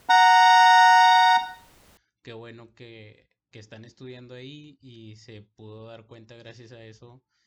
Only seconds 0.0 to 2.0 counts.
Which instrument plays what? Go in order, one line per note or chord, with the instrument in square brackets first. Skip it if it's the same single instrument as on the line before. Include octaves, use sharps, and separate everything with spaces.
[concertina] F#5 A#5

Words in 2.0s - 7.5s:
qué bueno que, que están estudiando ahí y se pudo dar cuenta gracias a eso